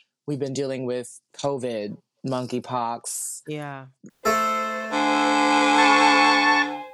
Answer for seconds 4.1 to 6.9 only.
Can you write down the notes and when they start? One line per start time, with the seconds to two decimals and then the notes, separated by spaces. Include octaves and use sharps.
4.25 A3 A4 C5
4.92 D3 C5 G#5
5.78 A5 C#6